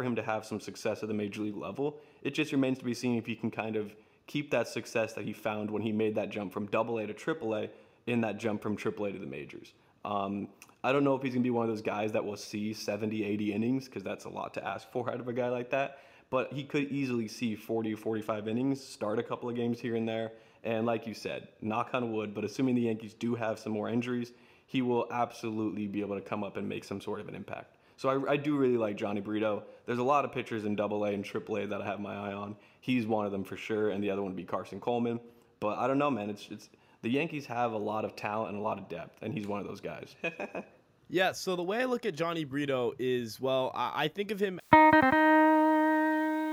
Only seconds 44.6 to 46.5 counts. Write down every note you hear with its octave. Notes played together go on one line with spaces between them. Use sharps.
D#4
D#4
C4
D#4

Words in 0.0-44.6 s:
him to have some success at the major league level. It just remains to be seen if he can kind of keep that success that he found when he made that jump from Double A to Triple A in that jump from Triple A to the majors. Um, I don't know if he's going to be one of those guys that will see 70, 80 innings because that's a lot to ask for out of a guy like that. But he could easily see 40 45 innings, start a couple of games here and there. And like you said, knock on wood, but assuming the Yankees do have some more injuries, he will absolutely be able to come up and make some sort of an impact. So I, I do really like Jhony Brito. There's a lot of pitchers in Double A AA and Triple A that I have my eye on. He's one of them for sure, and the other one would be Carson Coleman. But I don't know, man. It's it's the Yankees have a lot of talent and a lot of depth, and he's one of those guys. Yeah, so the way I look at Jhony Brito is, well, I, think of him